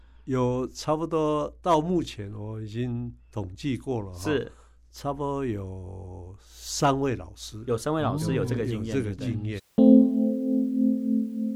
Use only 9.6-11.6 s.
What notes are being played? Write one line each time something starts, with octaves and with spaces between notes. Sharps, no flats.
A3 C4